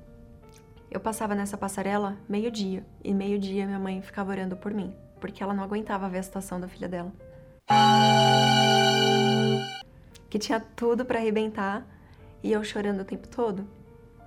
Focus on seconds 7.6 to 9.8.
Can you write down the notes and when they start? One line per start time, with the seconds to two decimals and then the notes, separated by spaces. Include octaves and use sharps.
7.70 C3 A3 G5 G#5 F#6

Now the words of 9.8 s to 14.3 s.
que tinha tudo para arrebentar e eu chorando o tempo todo.